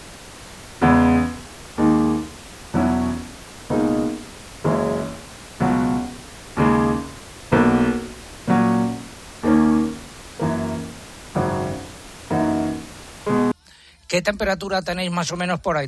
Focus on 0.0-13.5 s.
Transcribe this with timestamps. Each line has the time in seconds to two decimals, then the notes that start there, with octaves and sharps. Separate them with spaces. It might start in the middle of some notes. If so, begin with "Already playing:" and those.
0.81 E2 C#3 G#3 B3
1.78 D#2 D#3 G#3
2.74 E2 B2 F#3 C#4 E4
3.70 C#2 B2 A#3 D#4 G#4
4.64 F#1 F#2 E3 G#3
5.60 C#2 B2 F#3
6.57 D#2 C#3 G#3
7.52 B1 B2 A#3
8.48 A#2 F#3 C#4
9.43 D#2 D#3 A#3 C#4
10.39 F#2 E3 A#3
11.35 G#1 F#2 C#3 F#3
12.30 F#2 E3 A#3 D#4 F#4
13.26 B2 G#3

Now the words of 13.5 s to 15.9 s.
¿Qué temperatura tenéis más o menos por ahí?